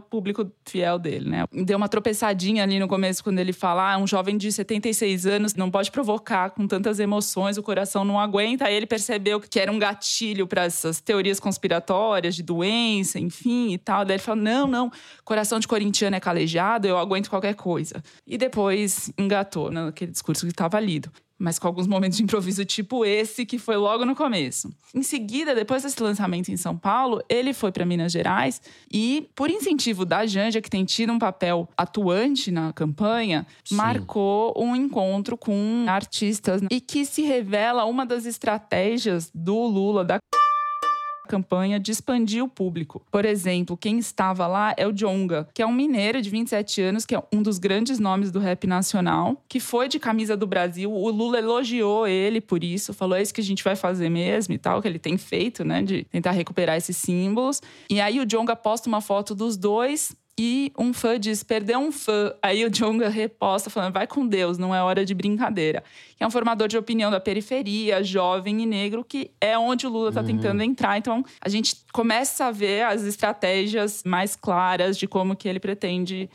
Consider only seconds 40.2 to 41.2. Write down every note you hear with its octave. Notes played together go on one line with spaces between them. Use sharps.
D5
D5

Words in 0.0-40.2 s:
público fiel dele, né? Deu uma tropeçadinha ali no começo quando ele fala: ah, um jovem de 76 anos não pode provocar com tantas emoções, o coração não aguenta. Aí ele percebeu que era um gatilho para essas teorias conspiratórias de doença, enfim e tal. Daí ele falou: não, não, coração de corintiano é calejado, eu aguento qualquer coisa. E depois engatou naquele discurso que estava lido mas com alguns momentos de improviso, tipo esse, que foi logo no começo. Em seguida, depois desse lançamento em São Paulo, ele foi para Minas Gerais e, por incentivo da Janja, que tem tido um papel atuante na campanha, Sim. marcou um encontro com artistas e que se revela uma das estratégias do Lula da